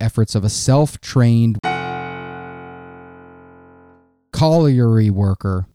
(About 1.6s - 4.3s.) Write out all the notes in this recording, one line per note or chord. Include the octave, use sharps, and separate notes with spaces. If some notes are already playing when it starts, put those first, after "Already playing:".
F1 F#5